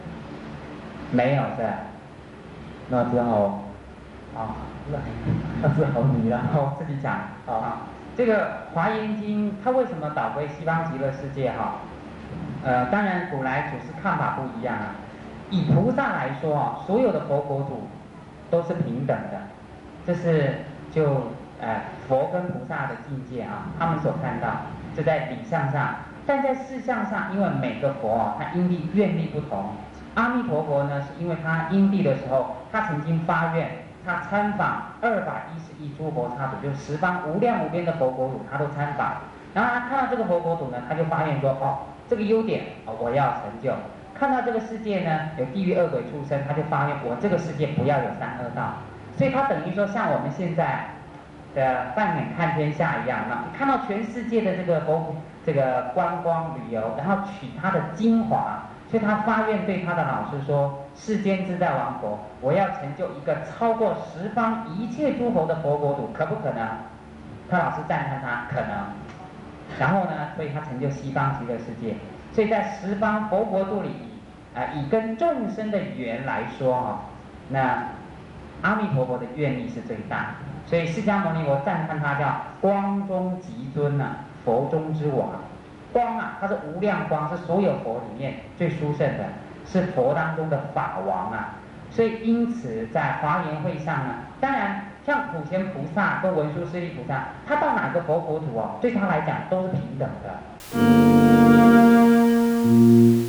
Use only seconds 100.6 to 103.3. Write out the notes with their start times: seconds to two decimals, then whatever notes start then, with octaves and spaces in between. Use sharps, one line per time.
100.73 G1 A#3
102.64 A#2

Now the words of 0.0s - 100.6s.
没有是吧？那只好啊，那那只好你了，我自己讲啊。这个《华严经》它为什么导归西方极乐世界哈？呃，当然古来祖师看法不一样啊。以菩萨来说啊，所有的佛国土都是平等的，这是就呃佛跟菩萨的境界啊，他们所看到，这在理相上，但在事相上，因为每个佛啊，他因地愿力不同。阿弥陀佛呢，是因为他因地的时候，他曾经发愿，他参访二百一十亿诸佛刹土，就十方无量无边的佛国土，他都参访。然后他看到这个佛国土呢，他就发愿说，哦，这个优点哦，我要成就。看到这个世界呢，有地狱恶鬼出生，他就发愿，我这个世界不要有三恶道。所以他等于说，像我们现在的放眼看天下一样，那看到全世界的这个佛这个观光旅游，然后取它的精华。所以他发愿对他的老师说：“世间自在王佛，我要成就一个超过十方一切诸侯的佛国土，可不可能？”他老师赞叹他可能。然后呢，所以他成就西方极乐世界。所以在十方佛国土里，啊、以跟众生的缘来说哈，那阿弥陀佛的愿力是最大。所以释迦牟尼，我赞叹他叫光中极尊呐，佛中之王。光啊，它是无量光，是所有佛里面最殊胜的，是佛当中的法王啊。所以因此在华严会上呢，当然像普贤菩萨跟文殊师利菩萨，他到哪个佛国土哦，对他来讲都是平等的。